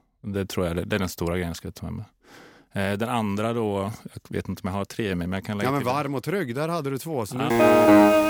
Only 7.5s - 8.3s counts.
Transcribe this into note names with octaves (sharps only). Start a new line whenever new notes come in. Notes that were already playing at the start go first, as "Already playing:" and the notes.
Already playing: A#2
G#2 D#4
G#2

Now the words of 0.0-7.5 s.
Det tror jag det är den stora grejen jag ska ta med mig. Eh, den andra då, jag vet inte om jag har tre med men jag kan lägga Ja men varm och trygg, där hade du två, så nu ja.